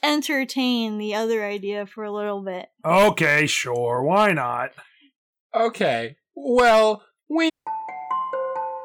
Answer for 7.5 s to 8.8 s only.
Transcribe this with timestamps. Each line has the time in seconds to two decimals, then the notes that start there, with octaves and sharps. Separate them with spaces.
7.67 A5
7.89 F#5
8.11 C6
8.33 C5
8.56 A5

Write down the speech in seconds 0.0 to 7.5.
entertain the other idea for a little bit. Okay, sure, why not? okay. Well, we